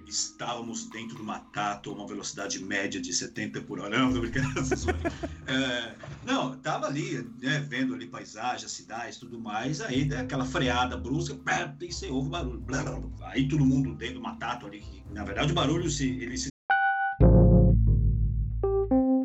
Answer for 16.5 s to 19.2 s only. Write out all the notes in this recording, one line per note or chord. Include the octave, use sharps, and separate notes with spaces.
G5 F#6
A1 C#3 F3 F#3
G1
G4
C4